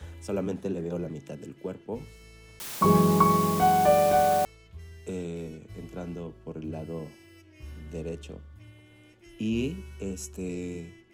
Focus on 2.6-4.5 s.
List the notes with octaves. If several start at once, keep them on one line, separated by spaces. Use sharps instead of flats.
F#2 E3 G#3 C#6
C#6
F#5
D5
F#5